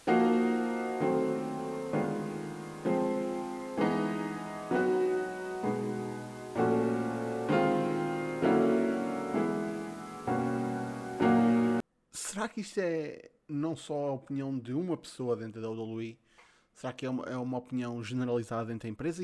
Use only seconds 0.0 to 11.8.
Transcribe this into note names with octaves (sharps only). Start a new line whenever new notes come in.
F3 A#3 D#4 F#4
D#3 F#3 A3 C4
D#3 G#3 B3 D4 F4
F3 G#3 C4
E3 G#3 B3 D#4
F#3 B3 D#4 F#4
B2 G#3 B3 D#4
A#2 F3 A3 C#4 F#4
D#3 G#3 C4 F4
D3 F#3 A#3 C#4 E4
E3 G#3 B3 E4
B2 G3 A#3 C#4 F#4
A#2 F#3 A#3 D#4 F#4